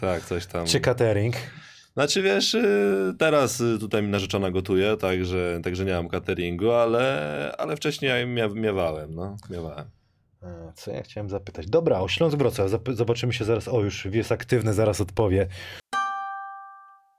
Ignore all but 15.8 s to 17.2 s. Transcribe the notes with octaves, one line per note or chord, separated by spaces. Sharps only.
G5 D6 G6